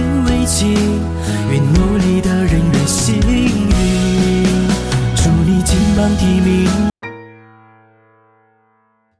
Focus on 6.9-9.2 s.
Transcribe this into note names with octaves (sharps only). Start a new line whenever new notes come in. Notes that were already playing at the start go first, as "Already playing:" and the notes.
A2 A#4 A#6 D7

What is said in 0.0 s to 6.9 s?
为愿努力的人越幸运。祝你金榜题名，